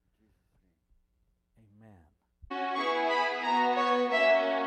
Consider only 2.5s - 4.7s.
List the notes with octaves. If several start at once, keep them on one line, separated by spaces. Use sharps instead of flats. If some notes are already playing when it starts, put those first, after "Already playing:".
Already playing: C#4 F#4
B3 E4 G#4 C#6
B5
B3 F#4 A#5
C#5
A#3 C#4 F#4 E5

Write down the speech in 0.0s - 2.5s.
Jesus' name. Amen.